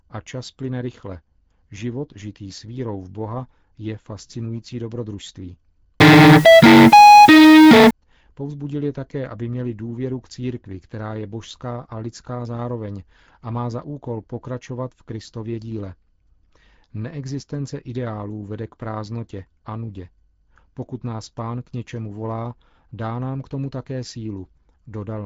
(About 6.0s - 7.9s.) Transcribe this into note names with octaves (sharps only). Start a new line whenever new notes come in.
D3 D#3
E5
A#3 E4
G#5
D#4
A#3 A4